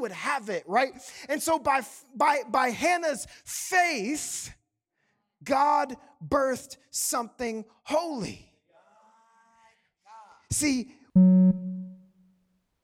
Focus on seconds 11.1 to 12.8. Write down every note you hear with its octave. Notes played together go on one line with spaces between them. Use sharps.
F#3